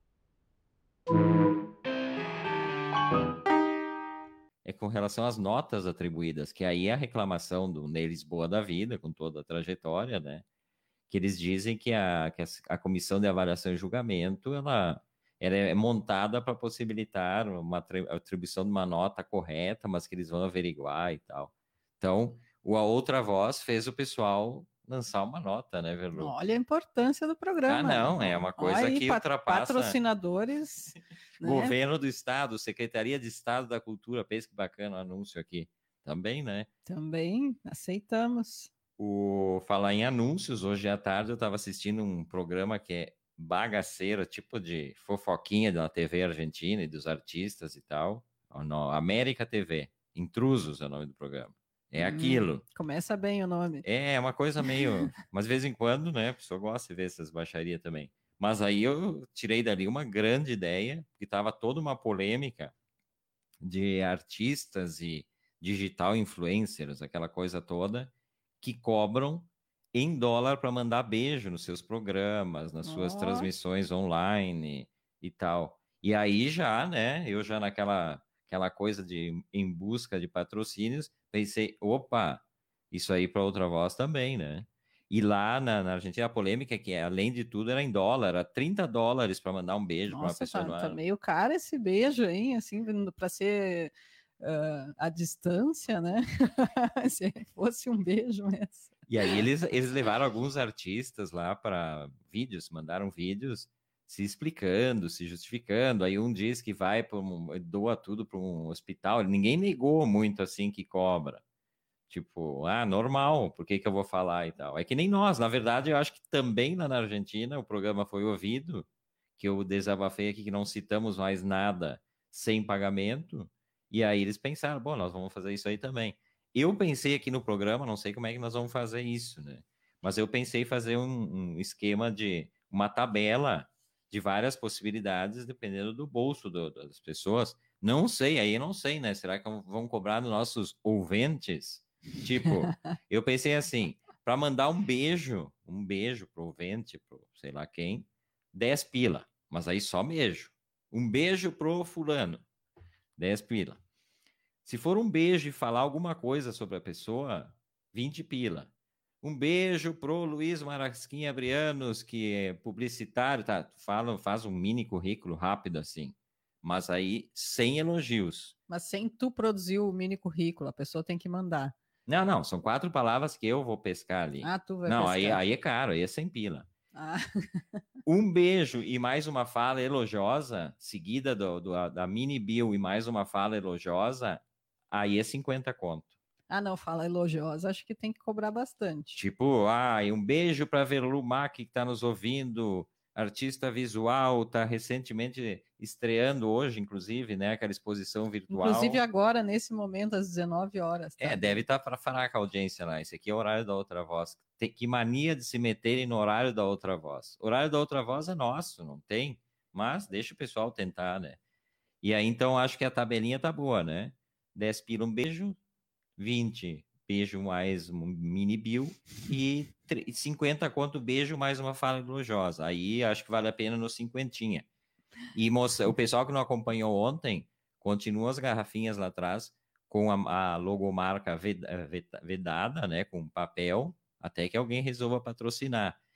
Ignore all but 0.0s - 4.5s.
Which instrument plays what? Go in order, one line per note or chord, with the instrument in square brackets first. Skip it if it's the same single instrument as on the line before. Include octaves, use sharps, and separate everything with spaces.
[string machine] G#2 [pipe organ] E3 E4
[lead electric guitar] C4 E4 [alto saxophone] C5
[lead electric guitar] E3 F#3 [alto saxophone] G#4
[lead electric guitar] D#3 F#3 [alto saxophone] G4 [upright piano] A5
[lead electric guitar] D3
[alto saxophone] G5 [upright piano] G#5 C#6 F#7
[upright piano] E2 B3 D#6 [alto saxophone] G3
[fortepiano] D#4 G4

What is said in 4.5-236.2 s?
é com relação às notas atribuídas, que aí é a reclamação do Ney Lisboa da vida, com toda a trajetória, né? Que eles dizem que a, que a, a comissão de avaliação e julgamento ela, ela é montada para possibilitar uma atribuição de uma nota correta, mas que eles vão averiguar e tal. Então, a outra voz fez o pessoal lançar uma nota, né, Verlu? Olha a importância do programa. Ah, não, é uma coisa que pat ultrapassa. Patrocinadores. né? Governo do Estado, Secretaria de Estado da Cultura, pensa que bacana o anúncio aqui. Também, né? Também aceitamos. O falar em anúncios, hoje à tarde eu estava assistindo um programa que é bagaceiro, tipo de fofoquinha da TV argentina e dos artistas e tal. No América TV. Intrusos é o nome do programa. É hum, aquilo. Começa bem o nome. É, é uma coisa meio. Mas de vez em quando, né? A pessoa gosta de ver essas baixarias também. Mas aí eu tirei dali uma grande ideia, que estava toda uma polêmica de artistas e digital influencers, aquela coisa toda, que cobram em dólar para mandar beijo nos seus programas, nas suas oh. transmissões online e tal. E aí já, né, eu já naquela aquela coisa de em busca de patrocínios, pensei, opa, isso aí para outra voz também, né? E lá na, na, Argentina a polêmica é que, além de tudo, era em dólar, era 30 dólares para mandar um beijo para uma pessoa. Tá, tá meio caro esse beijo, hein? Assim, para ser uh, à distância, né? Se fosse um beijo mesmo. E aí eles, eles levaram alguns artistas lá para vídeos, mandaram vídeos se explicando, se justificando. Aí um diz que vai para um, doa tudo para um hospital. Ninguém negou muito assim que cobra. Tipo, ah, normal, por que, que eu vou falar e tal? É que nem nós, na verdade, eu acho que também lá na Argentina o programa foi ouvido, que eu desabafei aqui que não citamos mais nada sem pagamento, e aí eles pensaram, bom, nós vamos fazer isso aí também. Eu pensei aqui no programa, não sei como é que nós vamos fazer isso, né? Mas eu pensei fazer um, um esquema de uma tabela de várias possibilidades, dependendo do bolso do, das pessoas. Não sei, aí não sei, né? Será que vão cobrar dos nossos ouvintes? Tipo, eu pensei assim, para mandar um beijo, um beijo pro ouvinte, pro sei lá quem, 10 pila, mas aí só beijo. Um beijo pro fulano, 10 pila. Se for um beijo e falar alguma coisa sobre a pessoa, 20 pila. Um beijo pro Luiz Marasquinha Brianos, que é publicitário, tá? Fala, faz um mini currículo rápido assim. Mas aí sem elogios. Mas sem tu produzir o mini currículo, a pessoa tem que mandar. Não, não, são quatro palavras que eu vou pescar ali. Ah, tu vai Não, pescar. aí, aí é caro, aí é sem pila. Ah. um beijo e mais uma fala elogiosa, seguida do, do, da mini bill e mais uma fala elogiosa, aí é 50 conto. Ah, não, fala elogiosa, acho que tem que cobrar bastante. Tipo, ah, um beijo para Verlu Mac que está nos ouvindo, artista visual, está recentemente estreando hoje, inclusive, né, aquela exposição virtual. Inclusive agora, nesse momento, às 19 horas. Tá? É, deve estar tá para falar com a audiência lá. Esse aqui é o horário da outra voz. Tem que mania de se meterem no horário da outra voz. O horário da outra voz é nosso, não tem? Mas deixa o pessoal tentar, né? E aí, então, acho que a tabelinha tá boa, né? 10 pila um beijo, 20 beijo mais um mini bill e 50 quanto beijo mais uma fala elogiosa. Aí acho que vale a pena no cinquentinha. E moça, o pessoal que não acompanhou ontem, continua as garrafinhas lá atrás com a, a logomarca vedada, né, com papel, até que alguém resolva patrocinar.